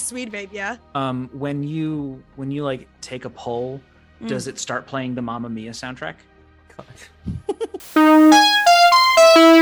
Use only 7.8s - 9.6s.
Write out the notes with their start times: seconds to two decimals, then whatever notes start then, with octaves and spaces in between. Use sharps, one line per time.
7.96 D#4
8.31 G#5
8.66 F5
8.92 C6
9.17 E5
9.36 E4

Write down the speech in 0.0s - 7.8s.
Swede vape, Yeah. Um, when you when you like take a pull, Mm. does it start playing the Mamma Mia soundtrack?